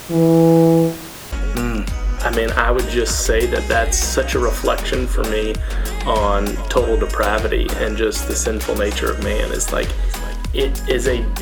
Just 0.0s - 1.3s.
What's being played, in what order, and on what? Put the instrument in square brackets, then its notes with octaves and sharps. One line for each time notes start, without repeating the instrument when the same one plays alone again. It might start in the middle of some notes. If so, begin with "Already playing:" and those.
[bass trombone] E3